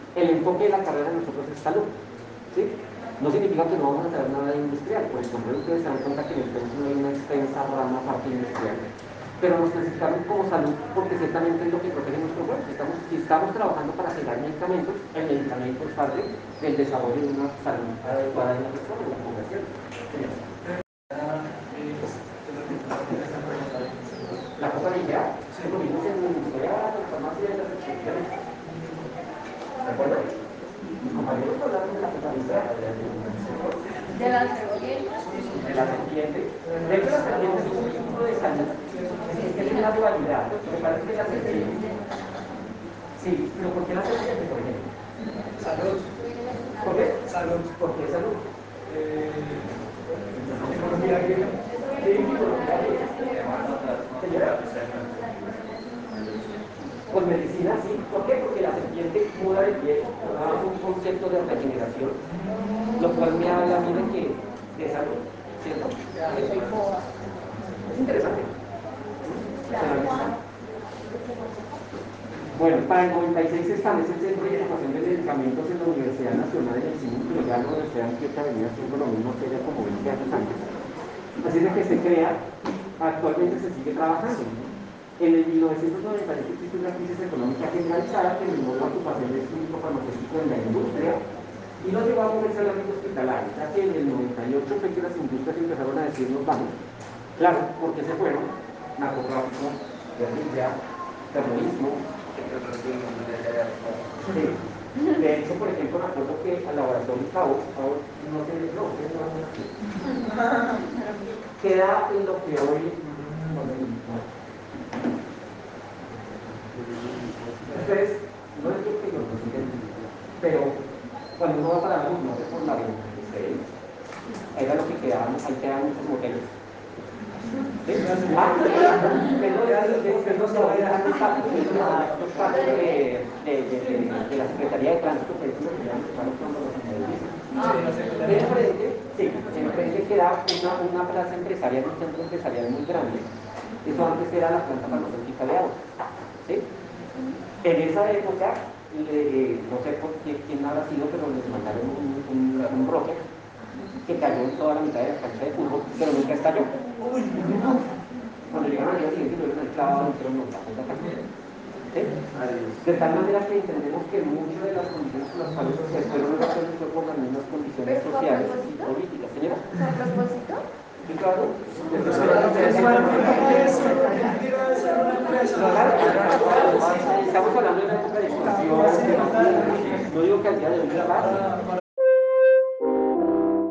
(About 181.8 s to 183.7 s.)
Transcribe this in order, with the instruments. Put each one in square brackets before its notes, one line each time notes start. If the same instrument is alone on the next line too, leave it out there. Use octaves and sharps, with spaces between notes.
[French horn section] C5
C4 D#4 G4 A#4
G2 E4 F4